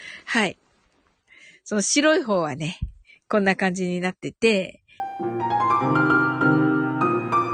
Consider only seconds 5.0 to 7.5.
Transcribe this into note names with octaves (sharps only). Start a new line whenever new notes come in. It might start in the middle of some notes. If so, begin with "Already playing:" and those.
Already playing: G5
A#2 F3
A#5
G#5
C6
D6
C3 D#3
F6
F6
C3 D#3 F6
A#2 F3 D#6
D6